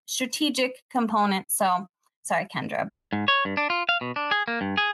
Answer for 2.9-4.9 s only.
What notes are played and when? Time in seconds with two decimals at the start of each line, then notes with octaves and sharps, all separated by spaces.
3.13 G#2
3.28 C#5
3.45 G2
3.57 D4
3.70 F4
3.89 F5
4.01 B2
4.16 D4
4.31 G#4
4.48 A#3
4.61 G2
4.77 G#4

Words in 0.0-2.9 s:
strategic component. So sorry, Kendra,